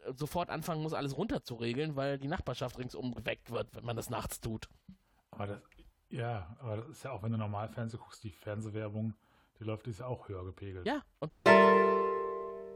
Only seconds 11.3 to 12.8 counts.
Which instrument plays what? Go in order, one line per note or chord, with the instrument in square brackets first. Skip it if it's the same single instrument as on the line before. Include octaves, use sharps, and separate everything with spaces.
[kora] G3 A#4 [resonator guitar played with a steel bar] F4 A4 E5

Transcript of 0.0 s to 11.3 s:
sofort anfangen muss, alles runterzuregeln, weil die Nachbarschaft ringsum geweckt wird, wenn man das nachts tut. Aber das, ja, aber das ist ja auch, wenn du normal Fernsehen guckst, die Fernsehwerbung, die läuft, die ist ja auch höher gepegelt. Ja, und